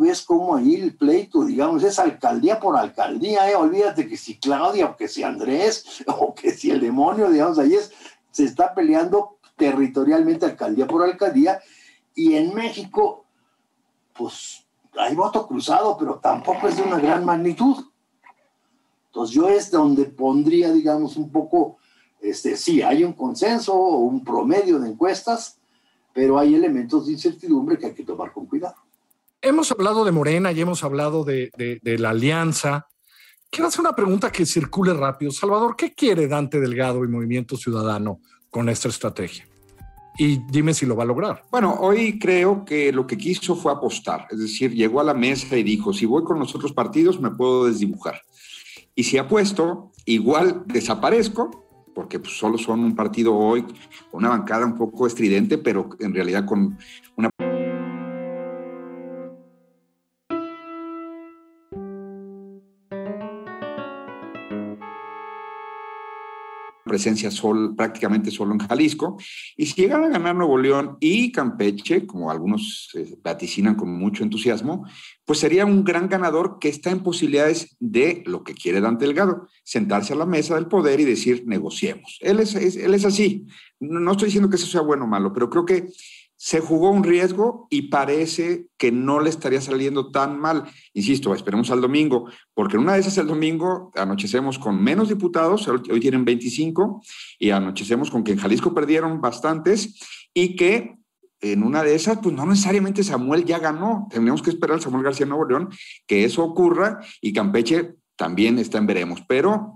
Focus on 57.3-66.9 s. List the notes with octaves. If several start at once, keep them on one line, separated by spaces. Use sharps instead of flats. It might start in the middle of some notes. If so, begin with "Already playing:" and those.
F3 B3 C4 C5
E4
G3 G4
G3
G#3
A3
F#4
D4
C#4
B4
E4
E5
G#2
G#4 A4 C#6